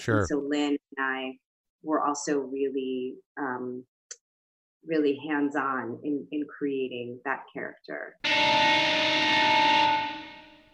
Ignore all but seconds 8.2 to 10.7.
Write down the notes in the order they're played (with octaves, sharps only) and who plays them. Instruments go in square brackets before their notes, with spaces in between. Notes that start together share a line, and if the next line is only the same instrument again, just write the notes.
[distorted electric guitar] D4 D#4